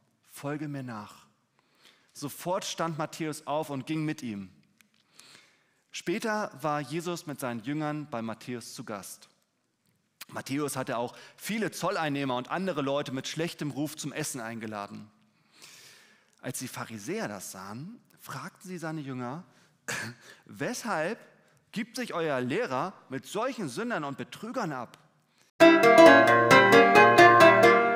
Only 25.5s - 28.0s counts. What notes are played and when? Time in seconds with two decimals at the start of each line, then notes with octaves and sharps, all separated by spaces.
25.60 G3 E4
25.83 A#3
25.98 E4
26.06 A#2 C#4
26.27 A#2
26.51 G3 C4
26.72 A#3 C#4
26.95 A#2 G#4
27.18 A#2 F4
27.40 G3 E4
27.63 A#3 F4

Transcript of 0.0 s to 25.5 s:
folge mir nach. Sofort stand Matthäus auf und ging mit ihm. Später war Jesus mit seinen Jüngern bei Matthäus zu Gast. Matthäus hatte auch viele Zolleinnehmer und andere Leute mit schlechtem Ruf zum Essen eingeladen. Als die Pharisäer das sahen, fragten sie seine Jünger, Weshalb gibt sich euer Lehrer mit solchen Sündern und Betrügern ab?